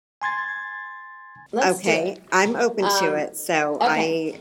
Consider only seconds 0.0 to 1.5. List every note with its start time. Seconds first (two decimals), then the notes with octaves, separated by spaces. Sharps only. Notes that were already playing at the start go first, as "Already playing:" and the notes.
0.22 G#5 C6 G#6 A6